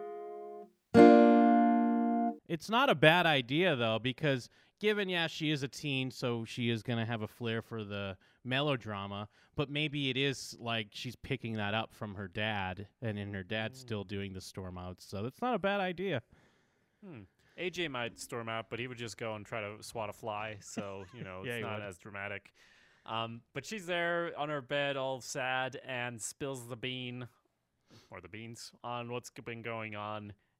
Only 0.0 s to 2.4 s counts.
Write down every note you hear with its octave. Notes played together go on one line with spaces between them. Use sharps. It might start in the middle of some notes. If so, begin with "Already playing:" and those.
Already playing: G#3 F4
A#3 D4 F4